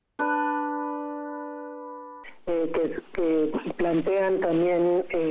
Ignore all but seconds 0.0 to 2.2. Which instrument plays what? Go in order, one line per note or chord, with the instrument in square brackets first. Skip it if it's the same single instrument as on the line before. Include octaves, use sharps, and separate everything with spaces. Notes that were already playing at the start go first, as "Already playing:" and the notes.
[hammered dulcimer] D4 B4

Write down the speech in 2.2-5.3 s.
que, plantean también